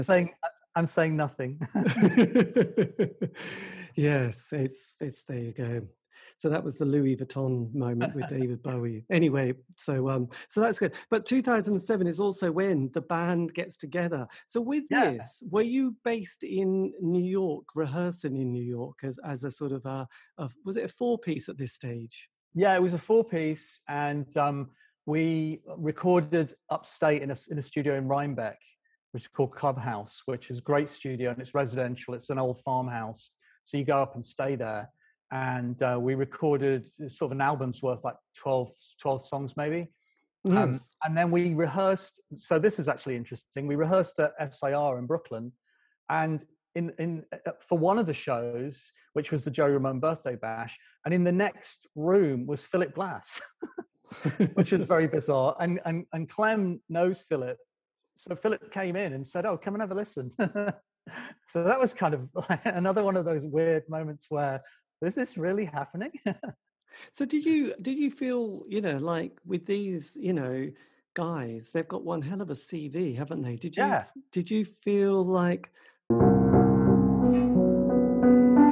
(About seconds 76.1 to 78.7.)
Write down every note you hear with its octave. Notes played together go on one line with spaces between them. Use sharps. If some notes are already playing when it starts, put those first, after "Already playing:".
Already playing: A#2
C2
C2
C2
B3
F#3
B3
B3
D4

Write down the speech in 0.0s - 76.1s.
I'm saying, I'm saying nothing. yes, it's it's there you go. So that was the Louis Vuitton moment with David Bowie. Anyway, so um, so that's good. But 2007 is also when the band gets together. So with yeah. this, were you based in New York, rehearsing in New York as as a sort of a, a was it a four piece at this stage? Yeah, it was a four piece, and um, we recorded upstate in a in a studio in Rhinebeck, which is called Clubhouse, which is a great studio and it's residential. It's an old farmhouse, so you go up and stay there and uh, we recorded sort of an album's worth, like 12, 12 songs maybe. Yes. Um, and then we rehearsed. So this is actually interesting. We rehearsed at SIR in Brooklyn, and in in uh, for one of the shows, which was the Joey Ramone birthday bash, and in the next room was Philip Glass, which was very bizarre. And and and Clem knows Philip, so Philip came in and said, "Oh, come and have a listen." so that was kind of like another one of those weird moments where is this really happening? so did you did you feel you know like with these you know guys they've got one hell of a CV haven't they? Did you yeah. did you feel like